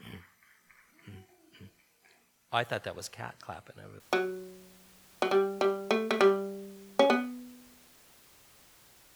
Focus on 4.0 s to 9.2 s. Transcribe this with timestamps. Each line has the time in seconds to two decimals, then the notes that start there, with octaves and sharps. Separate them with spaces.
4.13 F#3
5.22 F#3
5.31 G3
5.61 G3
5.91 A3
6.11 A3
6.21 G3
6.99 C#4
7.10 B3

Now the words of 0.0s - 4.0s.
Oh, I thought that was cat clapping over.